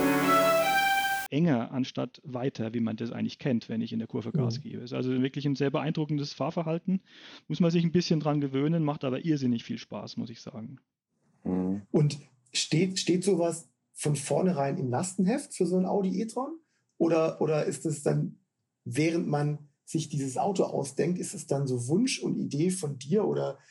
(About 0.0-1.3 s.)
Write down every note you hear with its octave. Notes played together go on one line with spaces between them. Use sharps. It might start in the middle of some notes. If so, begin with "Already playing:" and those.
Already playing: D3 F#3 C#4
E5
G5